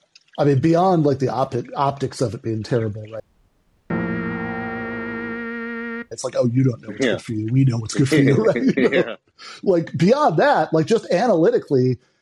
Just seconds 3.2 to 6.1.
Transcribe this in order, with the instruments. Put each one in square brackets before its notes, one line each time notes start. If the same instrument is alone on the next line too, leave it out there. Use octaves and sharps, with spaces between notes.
[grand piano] A#1 F2 A2 [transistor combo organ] A#3